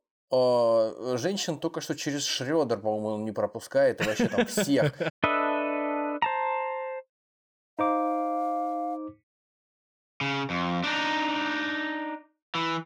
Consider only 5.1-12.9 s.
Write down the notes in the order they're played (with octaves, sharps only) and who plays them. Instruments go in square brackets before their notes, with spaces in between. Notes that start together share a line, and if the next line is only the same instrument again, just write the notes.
[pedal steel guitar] D4 A4 B4 D#5 E5
C5 A5 A#5
[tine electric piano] D#4 C5 D6 [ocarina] F5
[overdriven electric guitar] C#3
F2
D4 D#4
E3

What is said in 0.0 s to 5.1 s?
А, женщин только что через Шредер, по-моему, он не пропускает, и вообще там всех.